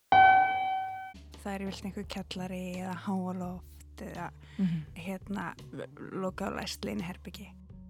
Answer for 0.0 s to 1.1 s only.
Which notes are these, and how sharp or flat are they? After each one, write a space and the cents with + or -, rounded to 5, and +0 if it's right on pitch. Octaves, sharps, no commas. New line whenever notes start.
F#5 +45